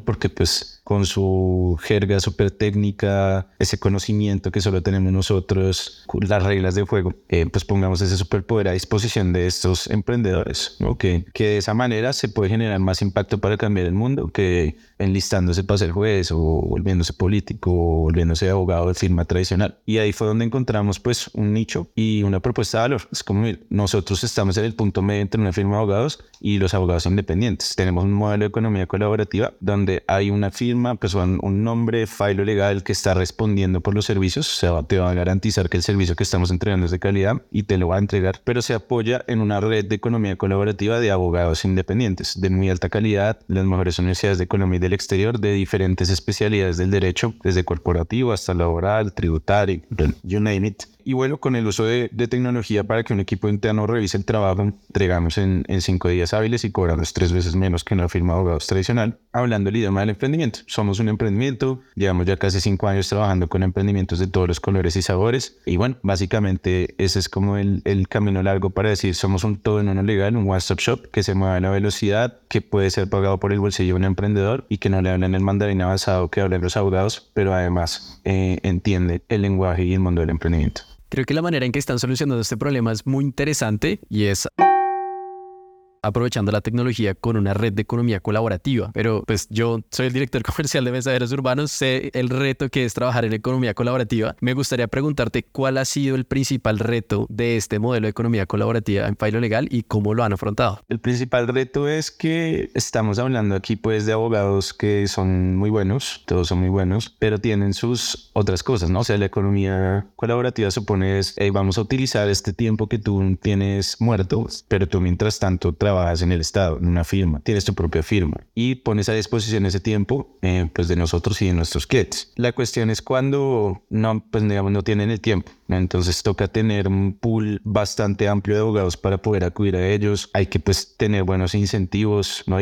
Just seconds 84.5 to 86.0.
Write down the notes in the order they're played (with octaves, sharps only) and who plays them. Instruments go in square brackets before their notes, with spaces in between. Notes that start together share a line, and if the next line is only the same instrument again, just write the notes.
[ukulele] F#4 G5